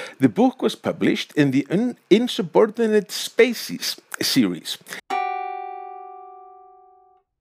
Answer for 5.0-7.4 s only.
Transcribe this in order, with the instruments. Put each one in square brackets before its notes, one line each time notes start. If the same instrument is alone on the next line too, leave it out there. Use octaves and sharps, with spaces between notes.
[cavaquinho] F#4 G4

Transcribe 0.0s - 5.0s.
The book was published in the Insubordinate Spaces series,